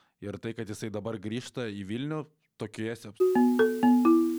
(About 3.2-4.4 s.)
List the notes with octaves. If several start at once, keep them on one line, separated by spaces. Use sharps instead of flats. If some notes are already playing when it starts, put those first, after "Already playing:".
Already playing: F#4
B3
A4
B3
E4